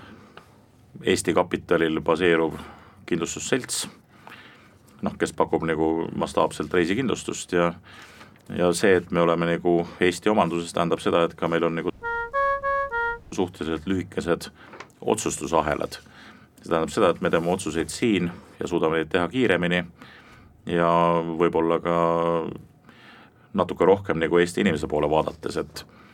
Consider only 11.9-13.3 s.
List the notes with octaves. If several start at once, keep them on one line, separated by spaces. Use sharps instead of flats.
A#4
C#5
C#5
A#4